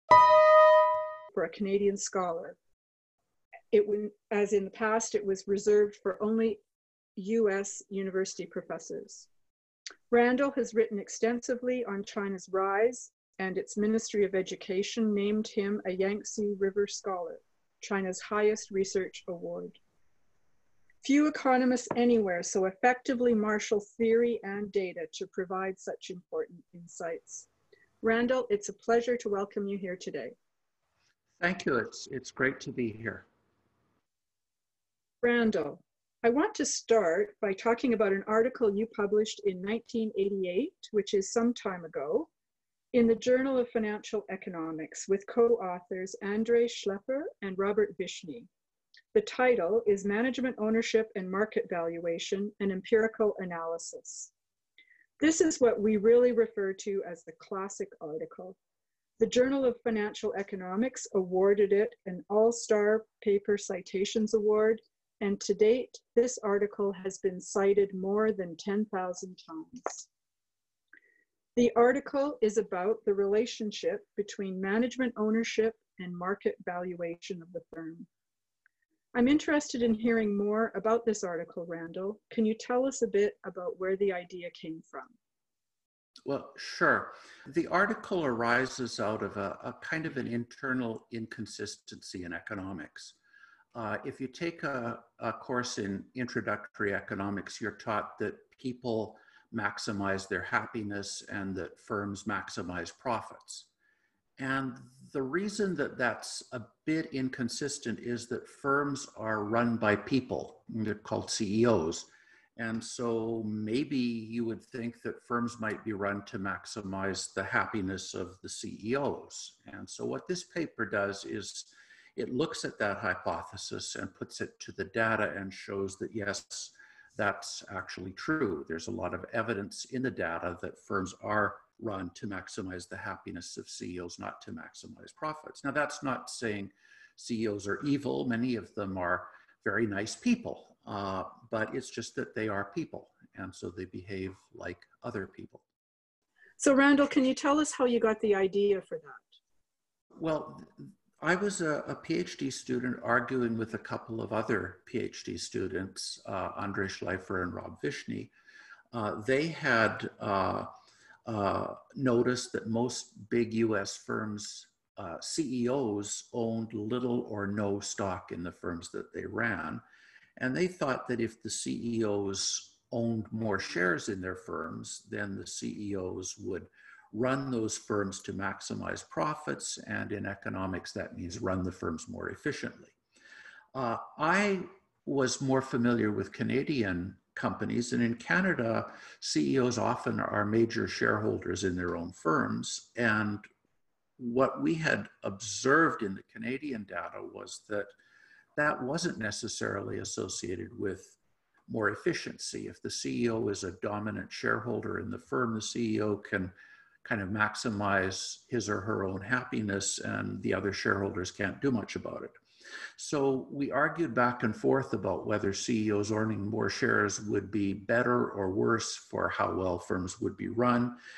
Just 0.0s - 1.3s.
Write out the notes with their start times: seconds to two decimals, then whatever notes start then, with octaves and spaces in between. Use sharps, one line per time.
0.11 D#5 B5